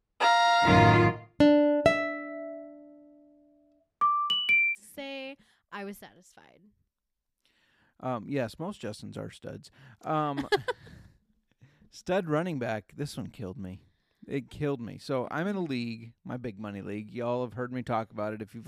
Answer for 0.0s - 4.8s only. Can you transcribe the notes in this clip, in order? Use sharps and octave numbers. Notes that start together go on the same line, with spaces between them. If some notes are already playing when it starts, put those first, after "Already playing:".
F5 A#5
A1 F#2 A2 D#3 F4
D4
E5
D6
F#7
D7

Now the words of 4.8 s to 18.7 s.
to say, I was satisfied. Um, yes, most Justins are studs. Um, stud running back. This one killed me. It killed me. So I'm in a league, my big money league. Y'all have heard me talk about it if you've